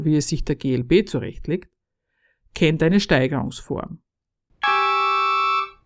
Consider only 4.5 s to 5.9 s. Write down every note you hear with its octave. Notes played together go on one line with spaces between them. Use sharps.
G4 G#5 C#6 D6 E6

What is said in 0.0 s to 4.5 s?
wie es sich der GLB zurechtlegt, kennt eine Steigerungsform.